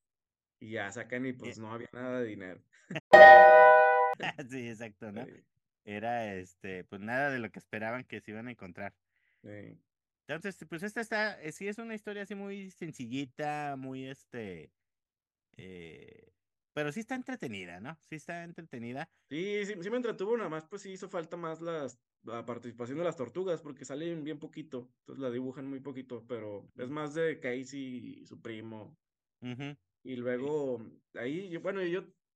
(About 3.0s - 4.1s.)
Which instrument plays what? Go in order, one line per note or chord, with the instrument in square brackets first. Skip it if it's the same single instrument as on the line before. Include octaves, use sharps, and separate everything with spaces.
[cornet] B4 [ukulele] D#5 [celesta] G5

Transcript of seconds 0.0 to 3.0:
y ya sacan y pues Eh, no había nada de dinero.